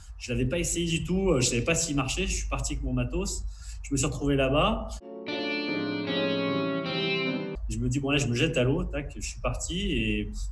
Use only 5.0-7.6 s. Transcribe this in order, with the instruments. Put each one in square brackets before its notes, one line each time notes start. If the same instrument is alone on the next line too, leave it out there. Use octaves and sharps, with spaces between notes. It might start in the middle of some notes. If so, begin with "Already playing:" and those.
Already playing: [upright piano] F#3 A3 C#4 F4
[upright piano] F#3 A3 C#4 F4 [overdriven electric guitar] D4
[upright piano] A2 F3 G#3 C4 D#4
[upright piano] A2 F3 G#3 C4 D#4 [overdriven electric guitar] C#4
[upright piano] C3 E3 G3
[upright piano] C3 E3 G3 [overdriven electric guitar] C4
[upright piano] D#3 G3 B3 D4